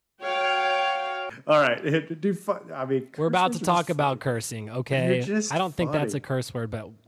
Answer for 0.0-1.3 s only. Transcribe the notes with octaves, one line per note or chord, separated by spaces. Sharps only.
F#4 C#5 F5 G5